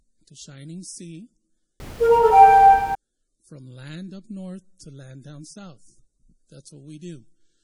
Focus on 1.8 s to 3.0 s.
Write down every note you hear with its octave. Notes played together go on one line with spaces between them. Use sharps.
A#4
A#5
A4
G5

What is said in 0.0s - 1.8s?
to shining sea,